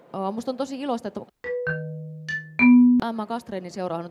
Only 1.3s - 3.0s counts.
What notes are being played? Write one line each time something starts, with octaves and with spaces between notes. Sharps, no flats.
B4
D#3
A6
B3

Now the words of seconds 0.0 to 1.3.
Minusta on tosi iloista, että